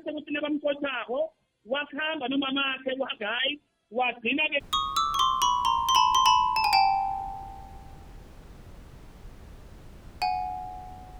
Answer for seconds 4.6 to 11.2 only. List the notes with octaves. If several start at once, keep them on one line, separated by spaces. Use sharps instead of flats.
C#6 D#6
D6 E6
C#6
C6 D6
B5 C#6
A#5 C6
C6
A5 B5
C6
A5 B5
A5
G#5
G5 A5
F#5 G#5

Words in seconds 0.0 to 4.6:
sekuthi nabamkothako wakuhamba nomamakhe uhagayi wagcina-ke